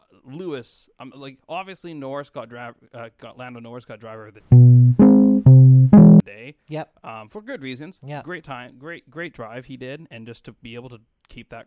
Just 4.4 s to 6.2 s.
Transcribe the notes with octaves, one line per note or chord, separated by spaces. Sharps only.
B2
G#3 C4
C3
E3 G#3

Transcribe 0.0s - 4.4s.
Lewis, um, like obviously Norris got drive, uh, got Lando Norris got driver of the